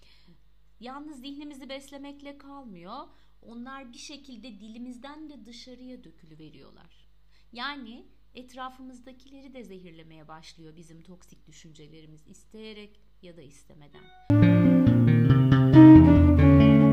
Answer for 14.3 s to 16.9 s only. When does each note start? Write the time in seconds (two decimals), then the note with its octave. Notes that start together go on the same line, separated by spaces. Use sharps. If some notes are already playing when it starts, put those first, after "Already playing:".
Already playing: A2 D4
14.42 F3
14.65 C4
14.86 A#2
15.07 D#3
15.29 C3
15.51 C3
15.73 C3 D#4
15.95 E2
16.06 D4
16.16 E2
16.38 D3 C#4
16.60 A3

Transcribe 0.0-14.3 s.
Yalnız zihnimizi beslemekle kalmıyor. Onlar bir şekilde dilimizden de dışarıya dökülü veriyorlar. Yani etrafımızdakileri de zehirlemeye başlıyor bizim toksik düşüncelerimiz isteyerek ya da istemeden.